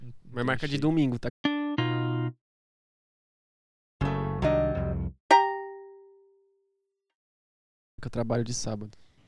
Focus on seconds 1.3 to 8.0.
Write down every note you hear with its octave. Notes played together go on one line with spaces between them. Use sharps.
D4
B2 D#4 F4
F#1 C#3 A3
C2 D#3 F#3 G3 D4 D#5
C2 F2
G4 A#5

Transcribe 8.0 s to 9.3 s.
Que eu trabalho de sábado.